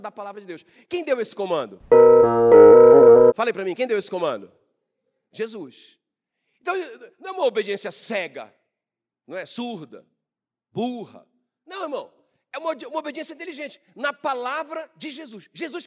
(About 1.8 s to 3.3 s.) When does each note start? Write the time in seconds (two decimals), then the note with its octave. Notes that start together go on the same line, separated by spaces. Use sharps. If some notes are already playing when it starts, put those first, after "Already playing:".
1.92 B2 A#4
2.23 A#2
2.52 G#2 A#4
2.73 B2
2.92 C#3
3.00 B2
3.08 A#2
3.15 B2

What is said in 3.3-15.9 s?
Fale para mim, quem deu esse comando? Jesus. Então, não é uma obediência cega, não é surda, burra. Não, irmão. É uma, uma obediência inteligente. Na palavra de Jesus. Jesus